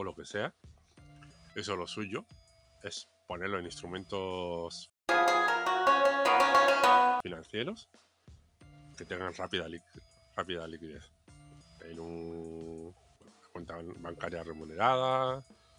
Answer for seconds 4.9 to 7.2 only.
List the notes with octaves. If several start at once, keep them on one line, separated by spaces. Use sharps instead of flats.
F3 B3 G#4
G#4
A#4
F#4
C#4
C#4
D#3 A#3 B3
C#4
C#4
C#4
B3